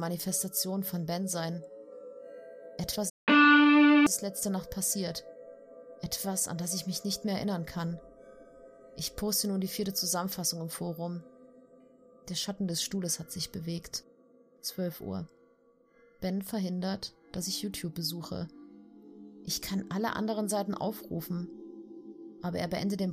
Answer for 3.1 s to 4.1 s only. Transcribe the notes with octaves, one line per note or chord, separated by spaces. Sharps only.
D4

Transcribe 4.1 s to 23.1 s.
ist letzte Nacht passiert. Etwas, an das ich mich nicht mehr erinnern kann. Ich poste nun die vierte Zusammenfassung im Forum. Der Schatten des Stuhles hat sich bewegt. 12 Uhr. Ben verhindert, dass ich YouTube besuche. Ich kann alle anderen Seiten aufrufen, aber er beendet den